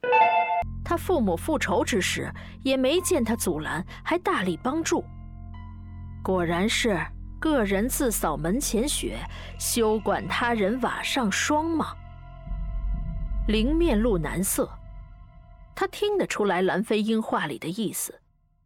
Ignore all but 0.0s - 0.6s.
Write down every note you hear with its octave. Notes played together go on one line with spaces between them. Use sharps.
B4
A5
F5